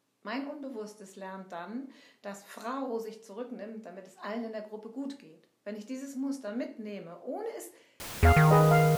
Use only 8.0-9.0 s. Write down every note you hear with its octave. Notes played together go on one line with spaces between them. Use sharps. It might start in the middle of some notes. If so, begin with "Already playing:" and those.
E2 G#4 F5
D#3
G#4 B4 D#5
F5